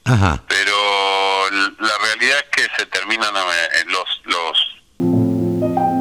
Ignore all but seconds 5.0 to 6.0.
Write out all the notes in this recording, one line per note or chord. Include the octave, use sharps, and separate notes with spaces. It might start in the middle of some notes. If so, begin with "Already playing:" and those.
Already playing: A2 F3 C4 F4
A2
F3 C4 F4
F3 D#5
G5
C4